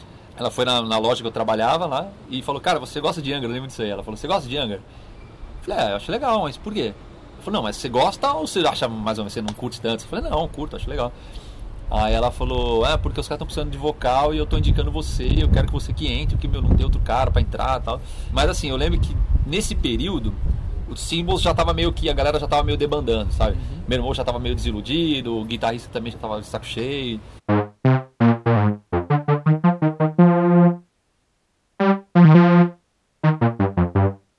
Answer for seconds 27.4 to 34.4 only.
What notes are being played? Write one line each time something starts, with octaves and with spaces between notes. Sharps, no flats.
G#2
C3
A#2
A#2
G#2
F2
D3
D3
D#3
F3
D#3
D#3
F3
G3
F3
D#3
F3
D#3
A#2
G2
F2
G2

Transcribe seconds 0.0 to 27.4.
Ela foi na, na loja que eu trabalhava lá e falou, cara, você gosta de Angra? Eu lembro disso aí. Ela falou, você gosta de Angra? Eu falei, é, eu acho legal, mas por quê? Eu falei, não, mas você gosta ou você acha mais ou menos, você não curte tanto? Eu falei, não, curto, acho legal. Aí ela falou, é, porque os caras estão precisando de vocal e eu tô indicando você, eu quero que você que entre, porque meu, não tem outro cara pra entrar e tal. Mas assim, eu lembro que nesse período, o Symbols já tava meio que, a galera já tava meio debandando, sabe? Meu irmão já tava meio desiludido, o guitarrista também já tava de saco cheio.